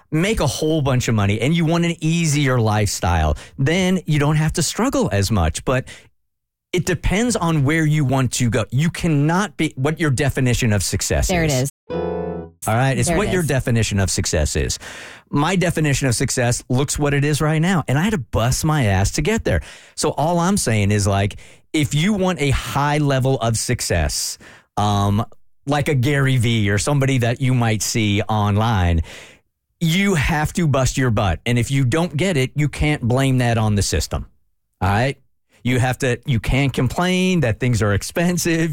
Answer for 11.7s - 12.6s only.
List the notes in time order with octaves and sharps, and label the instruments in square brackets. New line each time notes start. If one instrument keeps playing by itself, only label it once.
[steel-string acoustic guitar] E2 E3 B4 [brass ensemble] F3 A4